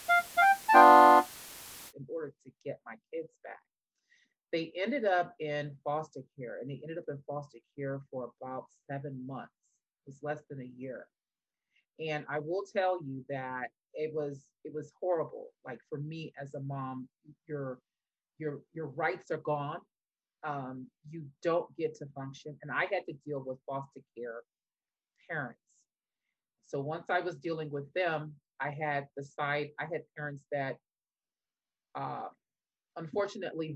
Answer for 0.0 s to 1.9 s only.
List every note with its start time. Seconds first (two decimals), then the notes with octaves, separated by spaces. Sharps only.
0.09 F5
0.37 F5
0.42 G5
0.69 A5
0.74 B3 D4 F4 G5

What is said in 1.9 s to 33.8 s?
in order to get my kids back. They ended up in foster care, and they ended up in foster care for about seven months. It was less than a year. And I will tell you that it was it was horrible. Like for me as a mom, your your your rights are gone. Um, you don't get to function, and I had to deal with foster care parents. So once I was dealing with them, I had the side. I had parents that, uh, unfortunately,